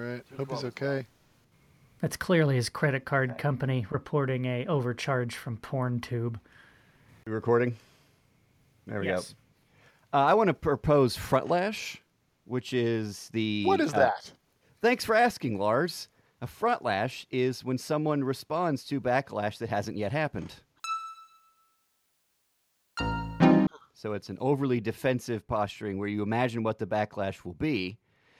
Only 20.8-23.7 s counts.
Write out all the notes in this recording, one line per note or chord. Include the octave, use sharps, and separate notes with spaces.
E6
A1 A#5 F6
E3 F3 G3 C4 D#4 F4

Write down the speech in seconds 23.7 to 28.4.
So it's an overly defensive posturing where you imagine what the backlash will be,